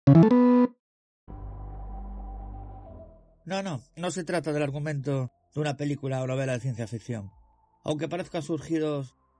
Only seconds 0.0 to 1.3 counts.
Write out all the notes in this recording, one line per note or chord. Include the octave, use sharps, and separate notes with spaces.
C#3
E3
A3
B3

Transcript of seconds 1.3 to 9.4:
No, no, no se trata del argumento de una película o novela de ciencia ficción, aunque parezca surgidos